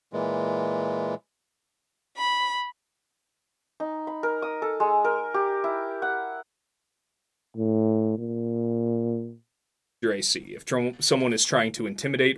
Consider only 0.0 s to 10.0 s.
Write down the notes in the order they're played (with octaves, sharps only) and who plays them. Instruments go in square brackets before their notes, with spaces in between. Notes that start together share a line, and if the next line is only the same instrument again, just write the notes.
[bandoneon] A#2 E3 G#3
[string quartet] B5
[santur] D#4
B5
A#4
D#6
A4
G#3
A#4
G4
E4
F#5
[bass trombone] A2
A#2